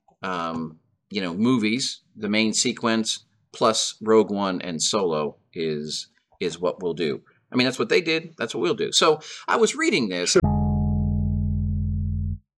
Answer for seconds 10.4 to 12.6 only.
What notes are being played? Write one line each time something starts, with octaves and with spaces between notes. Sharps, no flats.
F1 D3 G#3